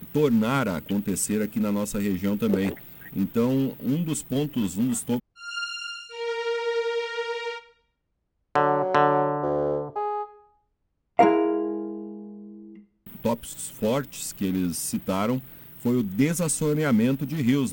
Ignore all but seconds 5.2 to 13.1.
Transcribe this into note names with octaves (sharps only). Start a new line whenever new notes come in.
F6
A#4
D3 F#3
D3
D2
G#4
G#3 E4 A#4 F5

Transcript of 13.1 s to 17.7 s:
tópicos fortes que eles citaram foi o desassoreamento de rios.